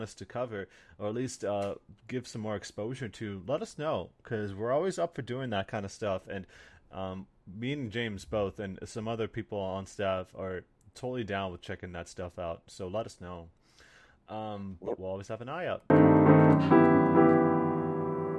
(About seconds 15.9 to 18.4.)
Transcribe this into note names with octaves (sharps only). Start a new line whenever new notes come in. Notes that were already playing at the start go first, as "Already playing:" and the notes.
Already playing: G2 D#3 A3 C4 D#4
G2
D#3 A3 C4 D#4
F#2
E3 B3 E4 G4
F#2
E3 B3 E4 G4